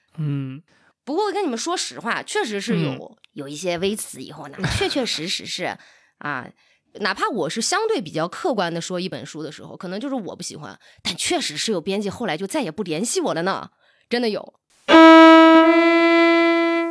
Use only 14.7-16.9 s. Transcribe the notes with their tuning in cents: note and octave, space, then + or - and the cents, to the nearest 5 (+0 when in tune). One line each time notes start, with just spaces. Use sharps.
E4 -30
E4 +30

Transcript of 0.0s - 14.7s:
嗯，不过跟你们说实话，确实是有有一些微词以后呢，确确实实是啊。哪怕我是相对比较客观的说一本书的时候，可能就是我不喜欢，但确实是有编辑后来就再也不联系我了呢，真的有。